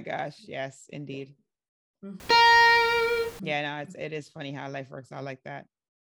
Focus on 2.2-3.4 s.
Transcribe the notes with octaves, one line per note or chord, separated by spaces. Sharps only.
A#4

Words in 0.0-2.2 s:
gosh. Yes, indeed. Mhm.